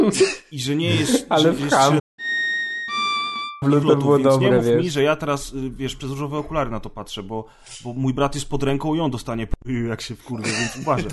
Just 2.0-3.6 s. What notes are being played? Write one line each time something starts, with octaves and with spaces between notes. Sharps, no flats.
A#6
D6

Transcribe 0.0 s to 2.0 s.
i że nie jest. Ale że w jest